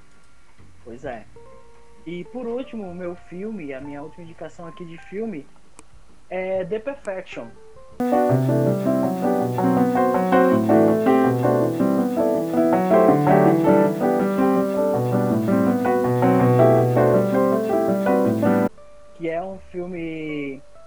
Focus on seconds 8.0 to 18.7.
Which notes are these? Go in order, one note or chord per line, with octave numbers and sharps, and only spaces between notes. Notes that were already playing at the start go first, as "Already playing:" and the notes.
Already playing: B3
D4 F#4
C3
E3 A3 D4
G3
C4 E4
F#3
B3 D4 G4
B2
F#3
C4
B3
F#4 C5
F#3
C4 F#4 C5
A2
E3 A3 D4 F#4
A3
C4 G4
B2
A3 D4 F#4 C5
E3
G3 C4
B3
E4 A4 D5
E3
B3 E4
F#3
A3 E4 G4 C5
D3
F#3 A3 D4 G4
E3
G3 D4 A4
E3
B3 D4 G4
G3
C4 G4
G3
D4 A4 D5
B2
G3 B3 D4
A2
G3 C4
B3
F#4 B4
B2
F#3 C4
B2
A3 E4 G4
B2
A3 D4 F#4 C5
G3
C4 G4 C5
A3
E4 G4
G3
C4 F#4 B4 D5
A2
G3 B3 D4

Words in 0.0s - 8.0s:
Pois é. E por último, o meu filme, a minha última indicação aqui de filme é The Perfection,